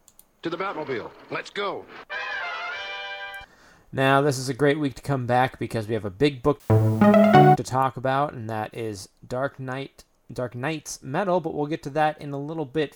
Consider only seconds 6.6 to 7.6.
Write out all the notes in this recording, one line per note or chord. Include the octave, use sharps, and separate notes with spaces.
A2
G#3 D#5
E5
F5
D3 F#4 F#5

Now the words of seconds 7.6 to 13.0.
to talk about, and that is Dark Knight, Dark Nights Metal. But we'll get to that in a little bit.